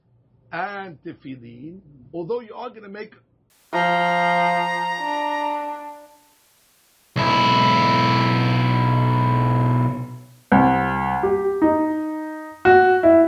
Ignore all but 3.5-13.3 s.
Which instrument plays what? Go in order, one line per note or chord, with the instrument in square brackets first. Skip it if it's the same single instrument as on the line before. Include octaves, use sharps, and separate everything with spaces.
[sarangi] F3 [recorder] A#5
[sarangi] D4
[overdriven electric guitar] B1 E4
[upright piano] C2
G4
D#4
F#4
E4